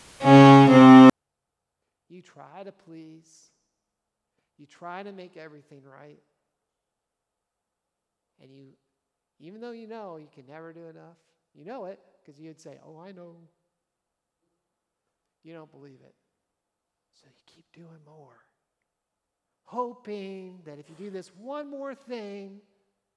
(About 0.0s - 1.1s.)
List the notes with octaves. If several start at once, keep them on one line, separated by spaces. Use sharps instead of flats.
C#3 C#4
C3 C4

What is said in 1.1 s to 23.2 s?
You try to please. You try to make everything right. And you, even though you know you can never do enough, you know it because you'd say, Oh, I know. You don't believe it. So you keep doing more, hoping that if you do this one more thing,